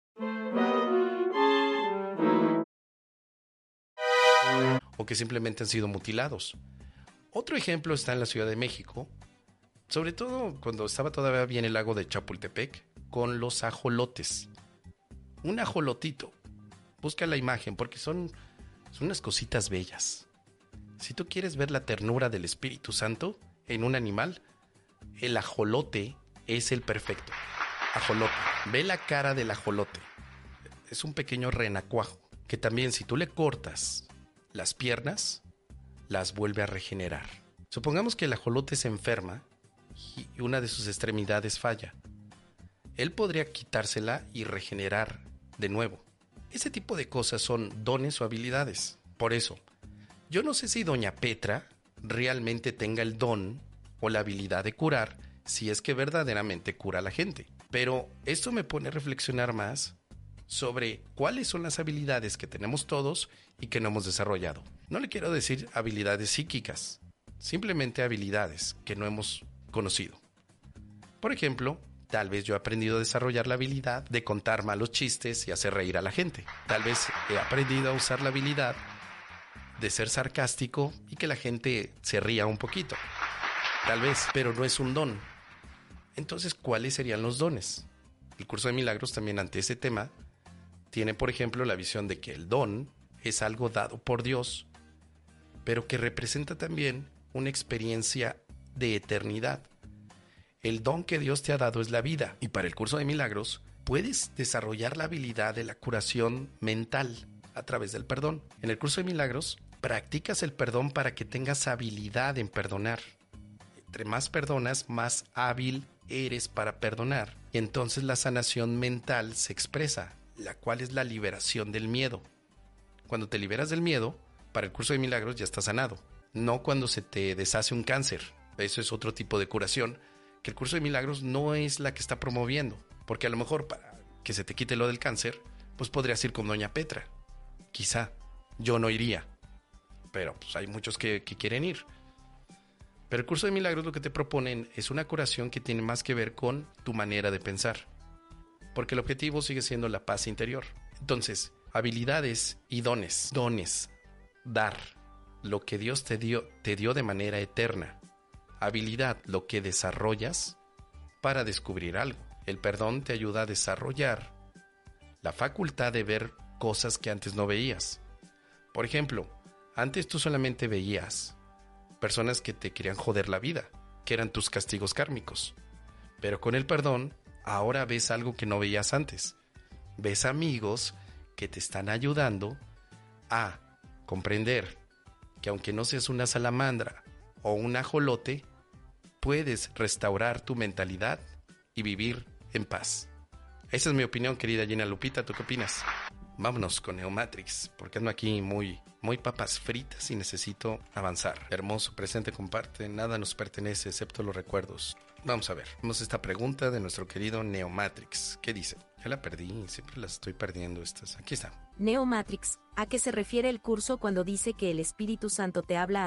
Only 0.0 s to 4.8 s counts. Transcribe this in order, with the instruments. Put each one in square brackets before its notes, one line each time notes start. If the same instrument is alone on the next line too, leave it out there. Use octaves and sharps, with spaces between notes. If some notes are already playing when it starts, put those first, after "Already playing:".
[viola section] A3 C5
F#3 A#3 B3 G4 B4 D#5
F4 F#4
C#4 G#4 A5 C6
G3
E3 F#3 A3 A#3 D#4 E4
[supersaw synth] B4 D#5 G5 B5
C3